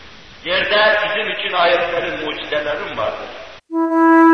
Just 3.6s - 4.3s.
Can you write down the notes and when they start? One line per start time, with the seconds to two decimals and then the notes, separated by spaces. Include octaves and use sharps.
3.71 E4
3.89 E4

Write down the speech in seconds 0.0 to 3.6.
Yerde sizin için ayetlerin, mucizelerin vardır.